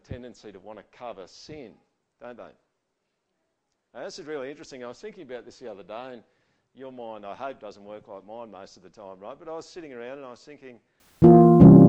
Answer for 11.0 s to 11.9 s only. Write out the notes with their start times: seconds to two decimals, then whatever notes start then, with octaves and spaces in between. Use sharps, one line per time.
11.22 E3 A#3 F4
11.60 C3 E3 G3 C#4